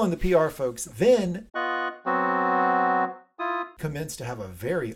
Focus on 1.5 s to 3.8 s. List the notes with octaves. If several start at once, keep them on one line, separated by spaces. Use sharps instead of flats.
B3 F4 D#5 C#6 F#6
F#3 B3 C4 F#4
E4 F4 D#6